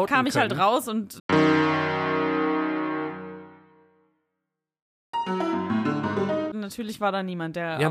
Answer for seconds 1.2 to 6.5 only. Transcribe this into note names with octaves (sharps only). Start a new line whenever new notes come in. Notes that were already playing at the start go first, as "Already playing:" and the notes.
F#2 D#3
A#5
F#3
E4
F#2
A2
D3
G#2
G3
D#4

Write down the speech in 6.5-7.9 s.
natürlich war da niemand, der. Ja,